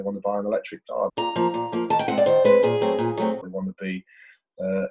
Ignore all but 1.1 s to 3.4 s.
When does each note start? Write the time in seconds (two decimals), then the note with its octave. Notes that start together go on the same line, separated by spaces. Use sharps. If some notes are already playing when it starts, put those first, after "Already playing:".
1.17 A#2 A#5
1.36 F3 A#3
1.54 A#2
1.72 F3 A#3
1.90 D#3 A5
1.99 G5
2.08 G#3 C4 F#5
2.18 D5
2.26 D#3 C5
2.44 G#3 C4 B4
2.63 A#2 G#4
2.81 F#3 A3 C4
2.99 A#2
3.17 F#3 A3 C4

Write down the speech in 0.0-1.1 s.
want to buy an electric car.